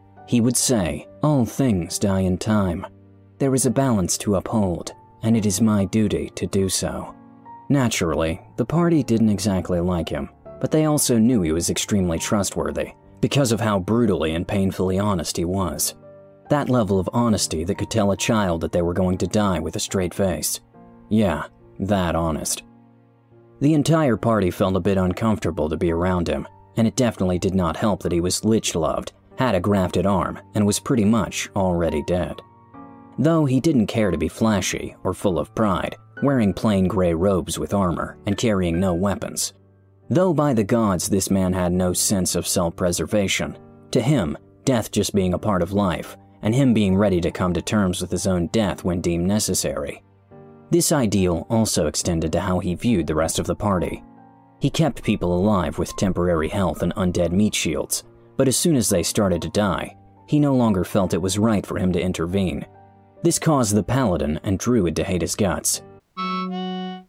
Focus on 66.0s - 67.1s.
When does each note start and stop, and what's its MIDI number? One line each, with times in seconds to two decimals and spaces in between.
66.18 66.98 54
66.18 66.42 85
66.18 66.42 88
66.49 66.97 66